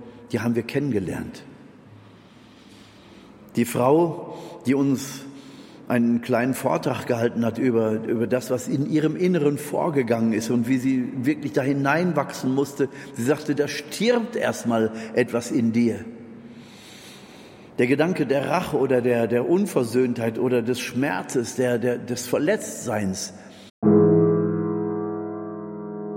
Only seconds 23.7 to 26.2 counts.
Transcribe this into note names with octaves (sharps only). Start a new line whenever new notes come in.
G#2 E3 G#3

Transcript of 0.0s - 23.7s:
die haben wir kennengelernt. Die Frau, die uns einen kleinen Vortrag gehalten hat über, über das, was in ihrem Inneren vorgegangen ist und wie sie wirklich da hineinwachsen musste. Sie sagte, da stirbt erstmal etwas in dir. Der Gedanke der Rache oder der, der Unversöhntheit oder des Schmerzes, der, der, des Verletztseins,